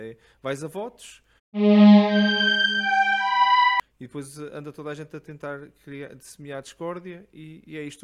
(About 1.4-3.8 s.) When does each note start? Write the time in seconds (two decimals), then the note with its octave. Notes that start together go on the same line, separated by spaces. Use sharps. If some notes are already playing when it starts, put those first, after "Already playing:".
1.53 G#3
2.06 G6
2.78 G5
3.15 B5